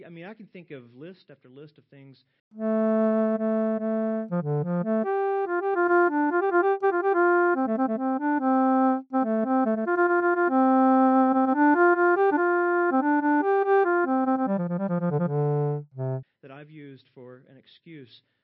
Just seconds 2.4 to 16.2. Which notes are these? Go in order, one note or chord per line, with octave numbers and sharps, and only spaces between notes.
A3
A3
A3
F3
D3
F3
A3
G4
F4
G4
F4
F4
D4
F4
G4
F4
G4
G4
F4
G4
F4
C4
A3
C4
A3
C4
D4
C4
C4
A3
C4
A3
A3
F4
F4
F4
F4
F4
C4
C4
C4
D4
F4
F4
G4
D4
F4
C4
D4
D4
G4
G4
F4
C4
C4
C4
G3
F3
F3
G3
F3
F3
D3
F3
D3
C3